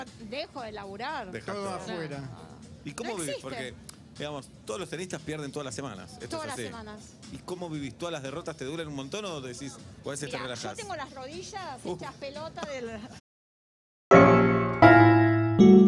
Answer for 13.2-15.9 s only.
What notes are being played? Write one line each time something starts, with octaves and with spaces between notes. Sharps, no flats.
A#1 C#4 G4 E5 C#7
A2 E4 F4 F5 G#5 A#6
G3 A3 F#4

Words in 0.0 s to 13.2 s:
No dejo de laburar. Deja Todo todo. afuera. ¿Y cómo No vivís? Porque, digamos, todos los tenistas pierden todas las semanas. Esto Todas las semanas. ¿Y cómo vivís? ¿Todas las derrotas te duran un montón o decís, o a veces te yo tengo las rodillas Uh. hechas pelota del...